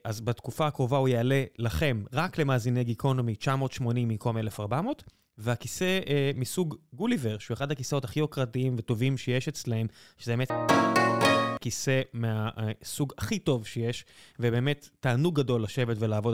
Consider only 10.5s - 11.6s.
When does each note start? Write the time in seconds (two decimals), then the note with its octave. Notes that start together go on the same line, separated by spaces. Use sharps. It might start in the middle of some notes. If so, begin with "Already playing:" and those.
Already playing: A#2 D#4
10.69 F#3 A#3 C#4 E4
10.96 A#2 F#4
11.21 A#3 C#4 D#5